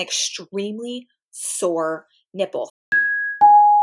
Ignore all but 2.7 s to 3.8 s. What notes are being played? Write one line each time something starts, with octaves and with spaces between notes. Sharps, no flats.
G#6
G#5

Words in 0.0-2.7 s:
extremely sore nipple